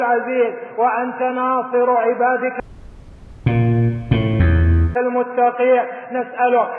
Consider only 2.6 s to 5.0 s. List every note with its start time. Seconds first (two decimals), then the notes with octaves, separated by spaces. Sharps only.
3.46 A#2
4.11 A2
4.40 E2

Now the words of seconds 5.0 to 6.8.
المتقين نسألك